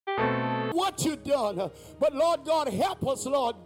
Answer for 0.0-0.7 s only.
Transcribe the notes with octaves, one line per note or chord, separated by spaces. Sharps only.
G4
B2 A3 C4 A4